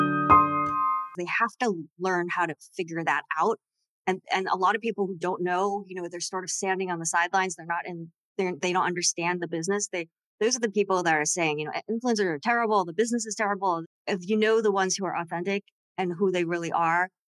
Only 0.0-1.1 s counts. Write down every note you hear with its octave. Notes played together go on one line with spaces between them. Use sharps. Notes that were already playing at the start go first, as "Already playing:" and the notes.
Already playing: D3 F#3 D4 D#6 G6
C6 D#6